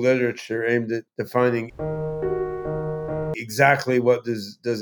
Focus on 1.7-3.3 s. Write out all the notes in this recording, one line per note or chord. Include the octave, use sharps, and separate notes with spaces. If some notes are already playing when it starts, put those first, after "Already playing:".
D#3
F#4
D#3
D#3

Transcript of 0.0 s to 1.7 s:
literature aimed at defining